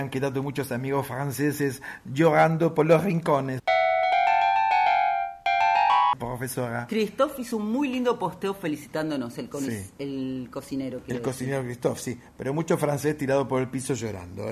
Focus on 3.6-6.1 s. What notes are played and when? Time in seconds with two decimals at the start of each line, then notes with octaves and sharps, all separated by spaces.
3.68 E5 F#5
4.03 F#5
4.12 F5 G5
4.27 G5 A5
4.42 G5 A5
4.56 G5 A5
4.71 F#5 G#5
4.86 F5 G5
5.46 F5 G5
5.61 G5 A5
5.75 G#5 A#5
5.90 B5 C#6